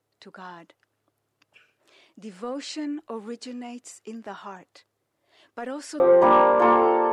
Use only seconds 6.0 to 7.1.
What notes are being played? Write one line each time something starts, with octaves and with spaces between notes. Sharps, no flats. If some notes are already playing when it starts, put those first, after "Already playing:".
Already playing: F3 C4 G4 A4
G3 A#3 D4
A#3 F4 A4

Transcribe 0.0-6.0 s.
to God. Devotion originates in the heart, but also